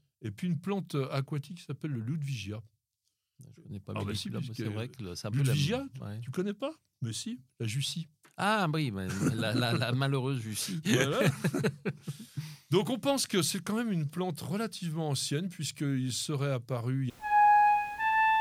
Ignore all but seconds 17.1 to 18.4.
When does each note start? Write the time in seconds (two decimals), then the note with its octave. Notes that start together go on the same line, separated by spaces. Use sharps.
17.22 G#5
17.99 A5